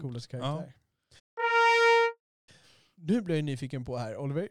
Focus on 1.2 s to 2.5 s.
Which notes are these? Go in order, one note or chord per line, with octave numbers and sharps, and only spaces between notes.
A#4